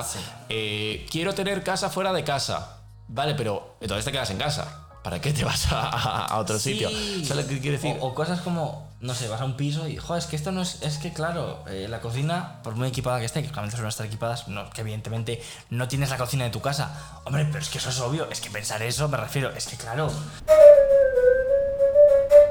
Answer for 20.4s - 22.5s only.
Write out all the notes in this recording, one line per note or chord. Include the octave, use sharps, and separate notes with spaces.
D#5
D5
C#5
C#5
C5
B4
C5
C#5
C#5
D5
C#5
D5